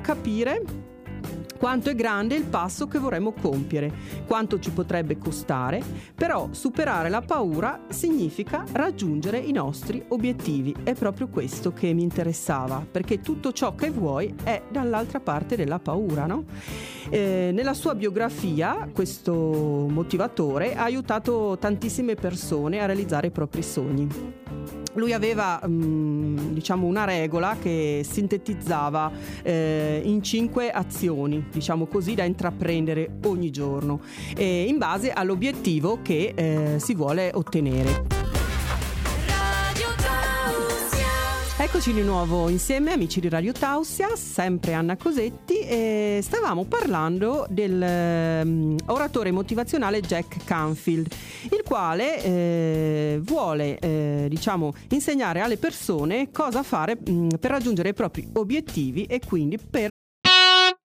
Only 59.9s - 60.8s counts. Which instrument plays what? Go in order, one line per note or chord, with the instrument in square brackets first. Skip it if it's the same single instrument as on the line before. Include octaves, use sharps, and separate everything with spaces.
[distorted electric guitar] F#4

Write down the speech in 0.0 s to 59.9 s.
capire quanto è grande il passo che vorremmo compiere, quanto ci potrebbe costare, però superare la paura significa raggiungere i nostri obiettivi. È proprio questo che mi interessava, perché tutto ciò che vuoi è dall'altra parte della paura, no? Eh, nella sua biografia questo motivatore ha aiutato tantissime persone a realizzare i propri sogni lui aveva mh, diciamo una regola che sintetizzava eh, in cinque azioni, diciamo così, da intraprendere ogni giorno, eh, in base all'obiettivo che eh, si vuole ottenere. Eccoci di nuovo insieme, amici di Radio Tausia, sempre Anna Cosetti, e stavamo parlando dell'oratore ehm, um, motivazionale Jack Canfield, il quale eh, vuole eh, diciamo, insegnare alle persone cosa fare mh, mm, per raggiungere i propri obiettivi e quindi per